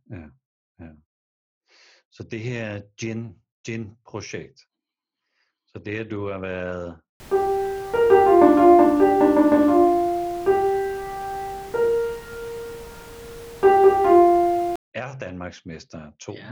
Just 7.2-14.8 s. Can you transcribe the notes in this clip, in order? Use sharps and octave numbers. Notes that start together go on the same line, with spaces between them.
G4
A#4
G4
F4
D4
F4
D4
G4
D4
D4
D4
F4
G4
A#4
G4
G4
F4